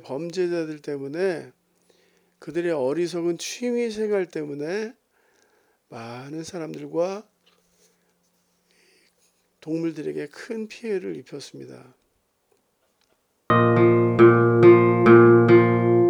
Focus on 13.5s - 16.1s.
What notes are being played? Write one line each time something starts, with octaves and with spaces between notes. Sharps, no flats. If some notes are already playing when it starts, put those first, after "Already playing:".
Already playing: A#2 F3 C5 D#5
F3
A#2
F3
A#2
F3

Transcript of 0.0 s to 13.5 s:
범죄자들 때문에 그들의 어리석은 취미 생활 때문에 많은 사람들과 동물들에게 큰 피해를 입혔습니다.